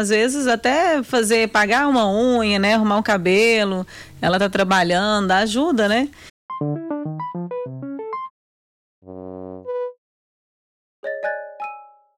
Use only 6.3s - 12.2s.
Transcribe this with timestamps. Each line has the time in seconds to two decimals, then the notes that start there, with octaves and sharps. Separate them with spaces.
6.50 C6
6.61 D3
6.76 E4
6.91 D4
7.05 D#3
7.20 B5
7.35 F3
7.51 B4
7.66 C3
7.83 C#4
7.99 A4
8.13 C6
9.04 F#2
9.66 B4
11.03 G#4 C#5 D#5 A6
11.23 D5 D#5 G#5 F#6 G#6 A6
11.60 G#5 E6 D#7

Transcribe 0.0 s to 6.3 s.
Às vezes até fazer, pagar uma unha, né, arrumar um cabelo, ela tá trabalhando, ajuda, né?